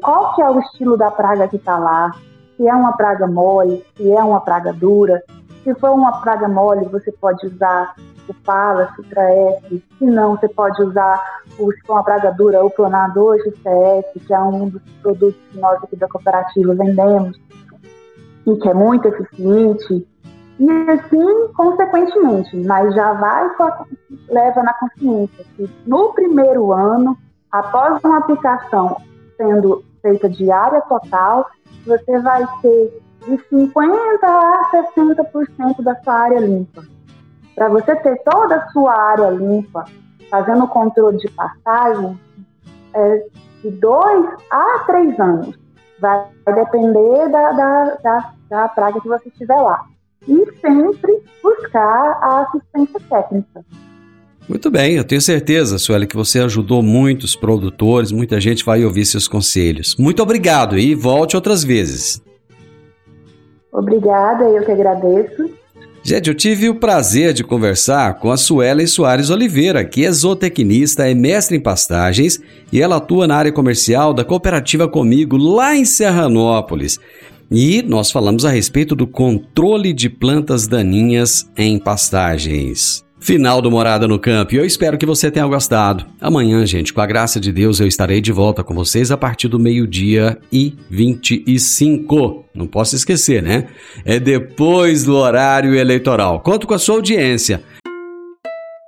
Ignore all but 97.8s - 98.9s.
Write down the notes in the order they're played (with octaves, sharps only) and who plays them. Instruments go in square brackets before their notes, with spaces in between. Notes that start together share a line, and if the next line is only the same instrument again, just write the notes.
[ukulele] F4
E5